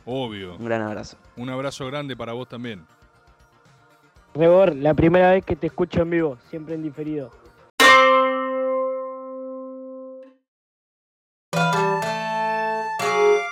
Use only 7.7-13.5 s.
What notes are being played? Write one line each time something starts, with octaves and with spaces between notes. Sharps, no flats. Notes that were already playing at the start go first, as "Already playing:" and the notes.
C4 C5 D6
E3 B4 F5
G3 A5
A3
F#3 G#4 F5 D6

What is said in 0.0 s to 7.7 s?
Obvio. Un gran abrazo. Un abrazo grande para vos también. Rebor, la primera vez que te escucho en vivo, siempre en diferido.